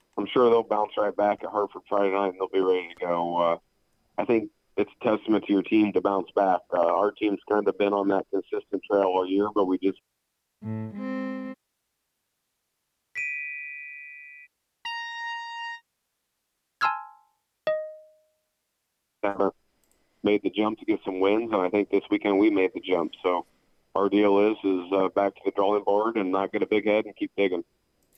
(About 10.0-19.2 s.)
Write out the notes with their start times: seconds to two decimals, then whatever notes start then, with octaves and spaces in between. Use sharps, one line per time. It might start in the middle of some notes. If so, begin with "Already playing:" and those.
10.63 A2
10.94 G#3 C4
13.15 B6 D7 D#7
14.85 A#5
16.81 G#5 A5 C6 E6 F6 G#6
17.67 D#5